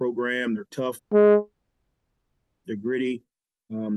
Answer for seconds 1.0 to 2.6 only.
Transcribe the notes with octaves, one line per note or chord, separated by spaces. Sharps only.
G#3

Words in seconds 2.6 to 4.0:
they're gritty, um,